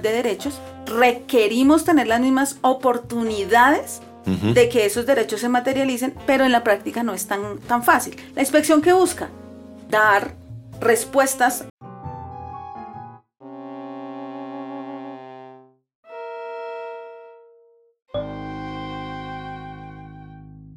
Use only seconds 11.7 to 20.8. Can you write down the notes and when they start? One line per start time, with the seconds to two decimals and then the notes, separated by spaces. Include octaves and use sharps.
11.81 B2 F#3 G4 C5
12.02 E1 F2 B2 A5
12.30 G#5
12.49 E3 C#6
12.75 G#3 A3 F4
12.93 A#2 G#4 B4 G5
13.42 C3 C#4
16.06 A#4 E5
18.14 G#1 F#4 C5 D5 G5